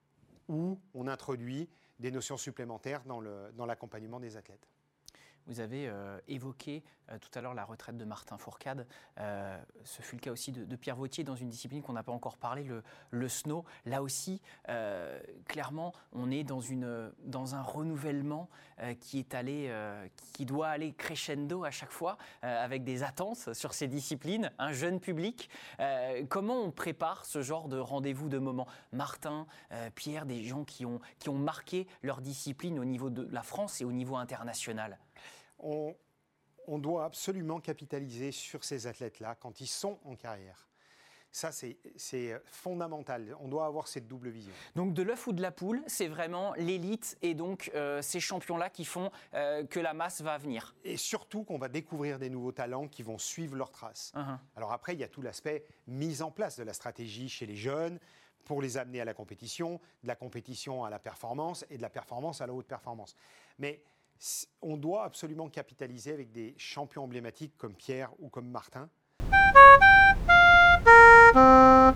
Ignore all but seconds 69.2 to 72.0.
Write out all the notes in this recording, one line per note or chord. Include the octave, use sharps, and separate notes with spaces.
G5
C#5
G5
F5
A#4
C4